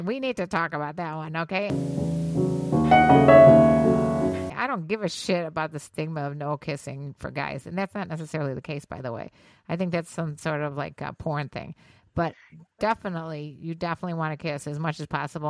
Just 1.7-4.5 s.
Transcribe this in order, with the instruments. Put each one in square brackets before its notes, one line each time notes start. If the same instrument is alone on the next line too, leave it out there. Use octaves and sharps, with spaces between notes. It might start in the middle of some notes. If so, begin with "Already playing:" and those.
Already playing: [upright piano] E2 C#3 F#3 D#5
E2
C#3 F#3
D#2
D#5 F#5
C#3 F#3 A3 D#5 F#5
C#5 E5
D#2
C#3 F#3 A3
F#2